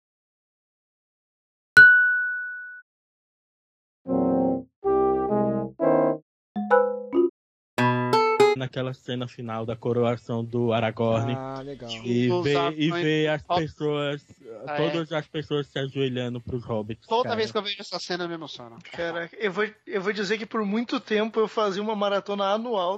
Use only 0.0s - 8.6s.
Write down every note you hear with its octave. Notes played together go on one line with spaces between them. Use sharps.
F#6
E2 A#2 F#3 C4
C2 G4
C2 G#3
D#3 B3 C#4 E4 B4 C5
G#3
B4 C5 G#5 B5 E6 F#6
C#4 F4 F#4
B2
A4
G#4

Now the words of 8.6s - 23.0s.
naquela cena final da coroação do Aragorn. Ah, legal. E ver, e ver as pessoas, Ah, todas as pessoas se ajoelhando pros hobbits. Toda cara. vez que eu vejo essa cena eu me emociono. Caraca, eu vou, eu vou dizer que por muito tempo eu fazia uma maratona anual